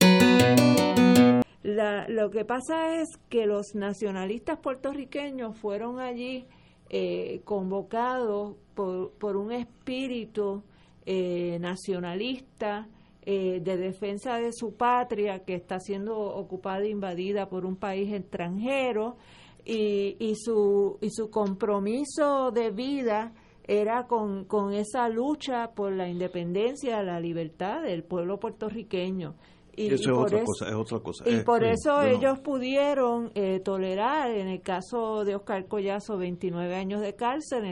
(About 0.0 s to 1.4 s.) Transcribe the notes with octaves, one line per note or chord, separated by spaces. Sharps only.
F#3 B4
B3
B2
D4
F#3
B3
B2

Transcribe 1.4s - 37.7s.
La- lo que pasa es que los nacionalistas puertorriqueños fueron allí eh, convocados por, por un espíritu nacionalista eh, de defensa de su patria que está siendo ocupada e invadida por un país extranjero y, y, su, y su compromiso de vida era con, con esa lucha por la independencia, la libertad del pueblo puertorriqueño. Y, eso es, otra cosa, es otra cosa. Y Eh, por eso no. ellos pudieron eh, tolerar, en el caso de Oscar Collazo, 29 años de cárcel, en